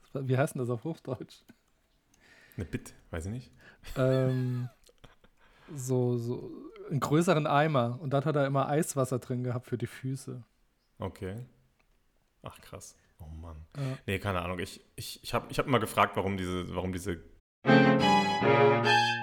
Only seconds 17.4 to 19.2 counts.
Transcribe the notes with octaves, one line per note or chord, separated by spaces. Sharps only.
C#3 F3 A3 C4
G2 G#5 B5
A#2 C#3
G#5 A5 G6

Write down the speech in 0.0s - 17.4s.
Wie heißt denn das auf Hochdeutsch? Eine Bit, weiß ich nicht. ähm, so, so einen größeren Eimer und dann hat er immer Eiswasser drin gehabt für die Füße. Okay. Ach krass. Oh Mann. Ja. Nee, keine Ahnung. Ich, ich, ich habe ich hab immer gefragt, warum diese, warum diese